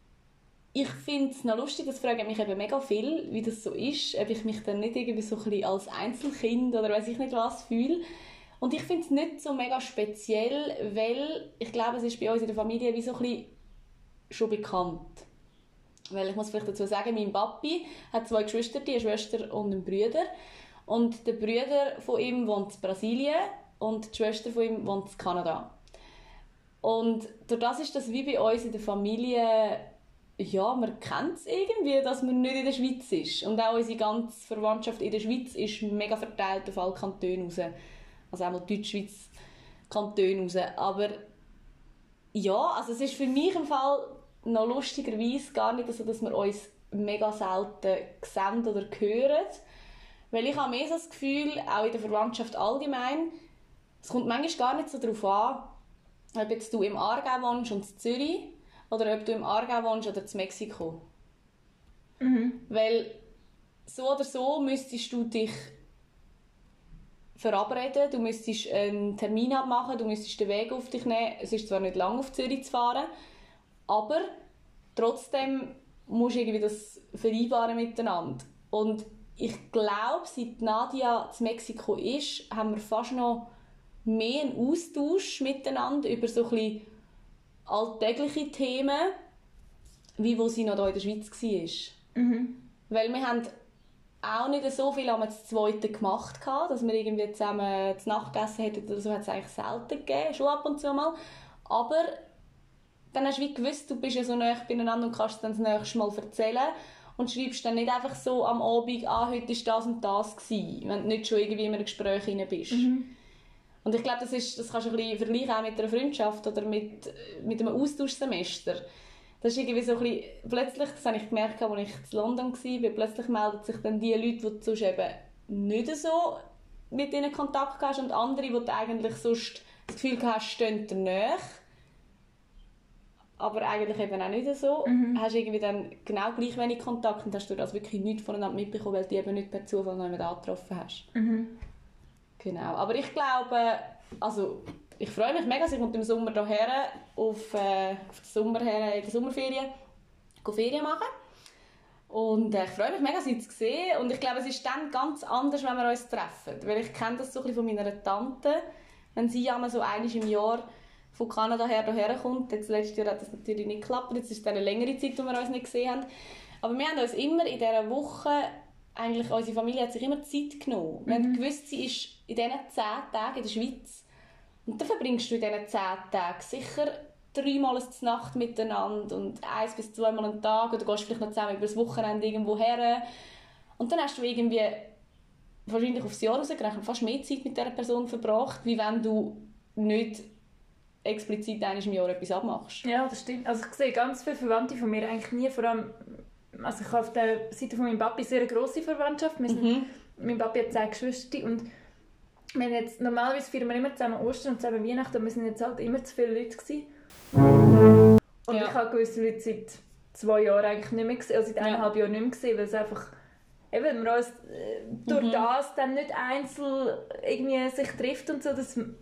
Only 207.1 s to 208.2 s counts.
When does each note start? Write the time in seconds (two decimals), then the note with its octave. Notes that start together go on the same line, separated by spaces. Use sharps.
207.34 A1 A2 C#3
207.71 A3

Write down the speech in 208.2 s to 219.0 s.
Und Ja. ich habe gewisse Leute seit zwei Jahren eigentlich nicht mehr gesehen, also seit Ja. eineinhalb Jahren nicht mehr gesehen, weil es einfach eben, man uns äh, durch das dann nicht einzeln irgendwie sich trifft und so, das